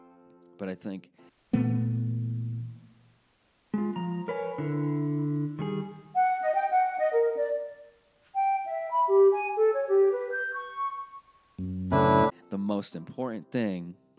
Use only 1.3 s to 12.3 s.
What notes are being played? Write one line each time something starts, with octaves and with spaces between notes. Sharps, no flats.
A#2 E3 A3 B3
G#3 F4
F3 A#5
A#4 B4 C#5 G#5
D3 E4
D#3 G3 G#4
F#5
D#5
G5
F#5
D#5
A#4
D5
G5
E5
B5
G4
G#5
A4
C#5
G4
B4
G6
C#6
F#2
A2 C#3 C#4 D4 E4 B4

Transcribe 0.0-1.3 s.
But I think